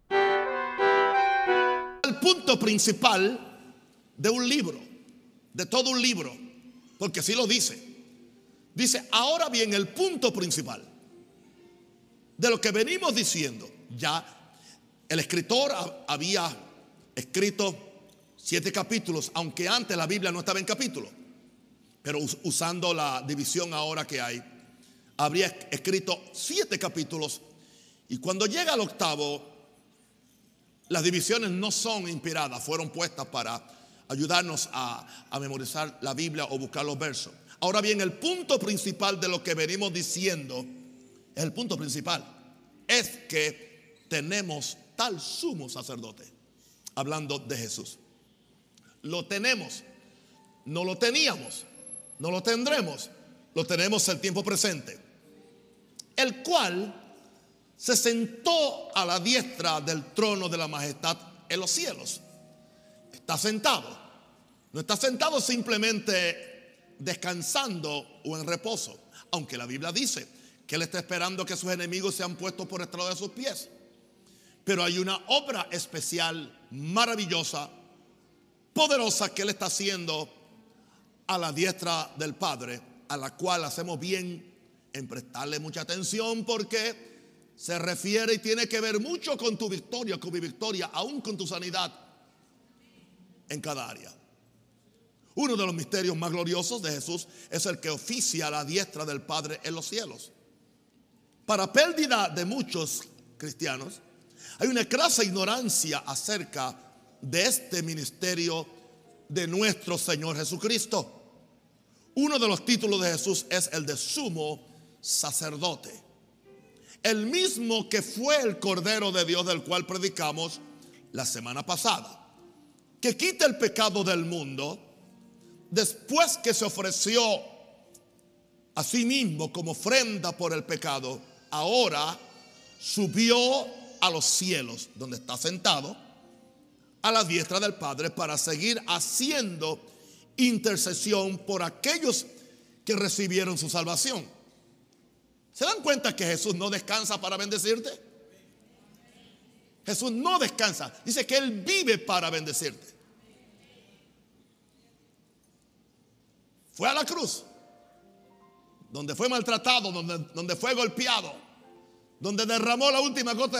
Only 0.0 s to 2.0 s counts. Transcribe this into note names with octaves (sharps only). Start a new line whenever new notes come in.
B3 F#4 G4 A4 D5
B3 F#4 C5
G3 C4 E4 G4 B4
F#4 C5 G5
B3 E4 F#4 B4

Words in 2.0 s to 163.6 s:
el punto principal de un libro, de todo un libro, porque así lo dice. Dice, ahora bien, el punto principal de lo que venimos diciendo, ya el escritor había escrito siete capítulos, aunque antes la Biblia no estaba en capítulos, pero usando la división ahora que hay, habría escrito siete capítulos y cuando llega al octavo, las divisiones no son inspiradas, fueron puestas para ayudarnos a, a memorizar la Biblia o buscar los versos. Ahora bien, el punto principal de lo que venimos diciendo, el punto principal, es que tenemos tal sumo sacerdote, hablando de Jesús. Lo tenemos, no lo teníamos, no lo tendremos, lo tenemos el tiempo presente, el cual se sentó a la diestra del trono de la majestad en los cielos. Está sentado. No está sentado simplemente descansando o en reposo. Aunque la Biblia dice que Él está esperando que sus enemigos sean puestos por estrado de sus pies. Pero hay una obra especial, maravillosa, poderosa que Él está haciendo a la diestra del Padre, a la cual hacemos bien en prestarle mucha atención porque se refiere y tiene que ver mucho con tu victoria, con mi victoria, aún con tu sanidad en cada área. Uno de los misterios más gloriosos de Jesús es el que oficia la diestra del Padre en los cielos. Para pérdida de muchos cristianos, hay una clase ignorancia acerca de este ministerio de nuestro Señor Jesucristo. Uno de los títulos de Jesús es el de sumo sacerdote. El mismo que fue el Cordero de Dios del cual predicamos la semana pasada, que quita el pecado del mundo después que se ofreció a sí mismo como ofrenda por el pecado, ahora subió a los cielos, donde está sentado, a la diestra del Padre, para seguir haciendo intercesión por aquellos que recibieron su salvación. ¿Se dan cuenta que Jesús no descansa para bendecirte? Jesús no descansa. Dice que Él vive para bendecirte. Fue a la cruz, donde fue maltratado, donde, donde fue golpeado, donde derramó la última gota